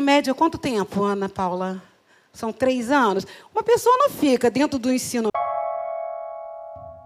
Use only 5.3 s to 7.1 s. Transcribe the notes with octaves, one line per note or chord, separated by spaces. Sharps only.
D5 E5 F5 G#5 C#6